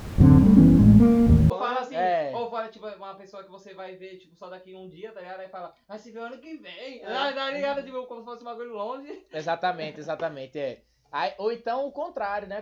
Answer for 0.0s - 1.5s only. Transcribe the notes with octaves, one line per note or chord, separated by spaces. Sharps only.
D1 F#2 D3 C4
G3 A3
F#1 E3 B3 C#4
A1 A2 G#3
A#3
A1 D#2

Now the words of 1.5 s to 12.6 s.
Ou fala assim, É. ou fala, tipo, uma pessoa que você vai ver, tipo, só daqui um dia, tá ligado? Aí fala, vai se ver ano que vem. É. Ah, tá ligado? Tipo, como se fosse um bagulho longe. Exatamente, exatamente, é. Aí, ou então o contrário, né?